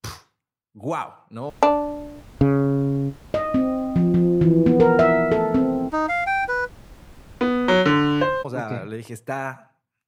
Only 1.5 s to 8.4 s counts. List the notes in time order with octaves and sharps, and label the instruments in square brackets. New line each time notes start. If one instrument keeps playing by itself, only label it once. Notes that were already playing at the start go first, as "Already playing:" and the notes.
[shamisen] D4
[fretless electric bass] C#3
[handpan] D#5
C4
F3
F3
E3
B3
A#4
E5
A4
C4
[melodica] D#4
F5
G5
B4
[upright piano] B3
F#3
D3
C5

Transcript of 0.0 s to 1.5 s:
wow, ¿no?